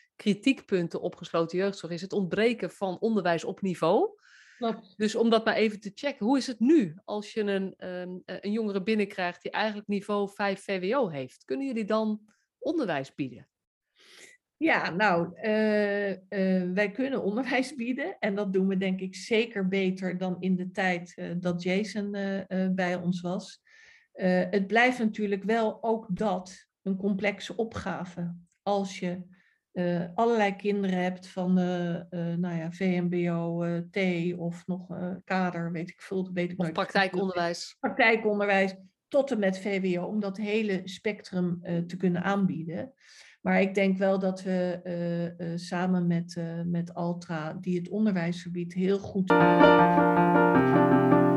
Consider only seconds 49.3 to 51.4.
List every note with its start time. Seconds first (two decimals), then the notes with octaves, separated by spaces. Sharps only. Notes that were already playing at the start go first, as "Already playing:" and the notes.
Already playing: F3 D4 A#4 D5
49.40 F3
49.60 D4 A#4 D5
49.79 F3
49.97 D4 A#4
50.16 F3
50.35 D4 A#4
50.55 C3
50.72 F3 D4
50.91 C3
51.11 F3 D4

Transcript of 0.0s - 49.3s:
kritiekpunten op gesloten jeugdzorg is het ontbreken van onderwijs op niveau. Klopt. Dus om dat maar even te checken, hoe is het nu als je een, um, een jongere binnenkrijgt die eigenlijk niveau 5 VWO heeft? Kunnen jullie dan onderwijs bieden? Ja, nou, uh, uh, wij kunnen onderwijs bieden en dat doen we denk ik zeker beter dan in de tijd uh, dat Jason bij ons was. het blijft natuurlijk wel ook dat een complexe opgave. Als je uh, allerlei kinderen hebt van uh, uh, nou ja, VMBO, T of nog kader, weet ik veel. Weet ik of praktijkonderwijs. Praktijkonderwijs tot en met VWO, om dat hele spectrum te kunnen aanbieden. Maar ik denk wel dat we samen met, met Altra, die het onderwijsgebied heel goed